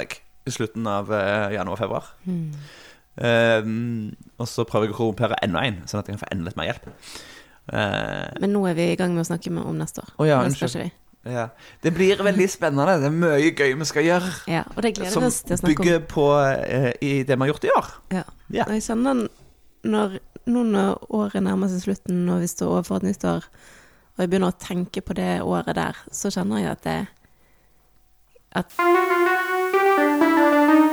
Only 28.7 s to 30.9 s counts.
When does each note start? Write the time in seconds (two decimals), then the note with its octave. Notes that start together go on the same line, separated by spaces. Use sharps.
28.79 F4
28.94 F#4
29.10 F4
29.26 F#4
29.73 G4
29.86 G4
29.97 D4
30.21 E4
30.37 D4
30.52 D4
30.68 D#4